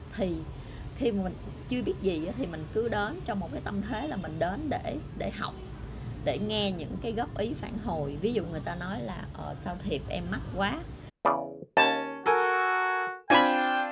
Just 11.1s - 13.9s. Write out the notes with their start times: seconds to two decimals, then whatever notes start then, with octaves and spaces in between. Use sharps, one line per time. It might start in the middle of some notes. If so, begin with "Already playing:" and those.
11.25 E2 C#3 D5
11.77 D#2 C#4 A5
12.26 F#4 A4 A#4 G#5
13.30 C4 D4 F4 G5 G#5 B5